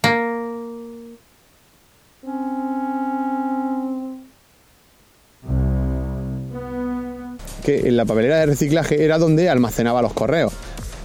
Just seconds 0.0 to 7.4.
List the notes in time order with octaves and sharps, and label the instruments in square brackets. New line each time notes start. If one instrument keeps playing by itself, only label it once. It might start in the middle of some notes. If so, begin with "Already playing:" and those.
[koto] A#3
[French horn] C4 [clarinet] C#4
[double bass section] C2
B3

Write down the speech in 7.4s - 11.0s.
que en la papelera de reciclaje era donde almacenaba los correos.